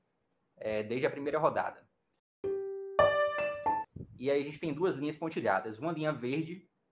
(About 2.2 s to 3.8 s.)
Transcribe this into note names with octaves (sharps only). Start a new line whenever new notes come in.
G4
D5
E7
A5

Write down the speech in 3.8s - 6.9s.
E aí a gente tem duas linhas pontilhadas, uma linha verde